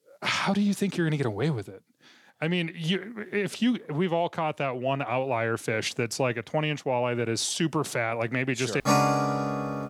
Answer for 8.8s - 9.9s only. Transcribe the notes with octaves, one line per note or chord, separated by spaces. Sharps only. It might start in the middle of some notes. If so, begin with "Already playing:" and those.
C#3 G#3 D4 F#4 A#4 B4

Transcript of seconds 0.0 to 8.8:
how do you think you're going to get away with it? I mean, you if you we've all caught that one outlier fish that's like a 20 inch walleye that is super fat, like maybe just Sure.